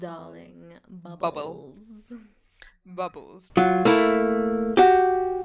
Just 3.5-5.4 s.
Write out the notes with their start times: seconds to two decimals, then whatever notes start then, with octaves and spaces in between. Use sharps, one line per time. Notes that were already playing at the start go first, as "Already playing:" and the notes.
3.57 F#3 F4
3.85 A3 A#3 E4
4.77 F#4 G4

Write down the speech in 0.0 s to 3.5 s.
darling. Bubbles. Bubbles,